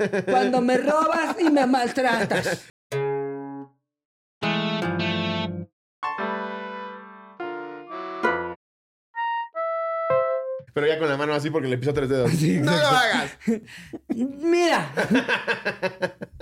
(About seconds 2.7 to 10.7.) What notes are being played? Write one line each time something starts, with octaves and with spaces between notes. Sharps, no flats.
C#3
E3 G#3 A3
G2 E3 F3
A3
A5 C6 C#6
G3 A3 B4
D3 F4 A#4
F#3 E4 D6
F2 F4 B4 B5
A#5
E5
C5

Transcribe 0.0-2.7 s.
cuando me robas y me maltratas.